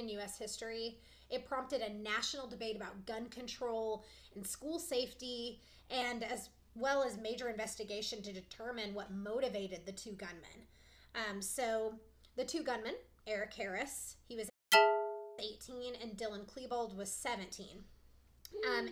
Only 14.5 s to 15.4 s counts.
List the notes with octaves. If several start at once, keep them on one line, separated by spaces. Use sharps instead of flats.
G#4 E5 A5 F6 B6 G7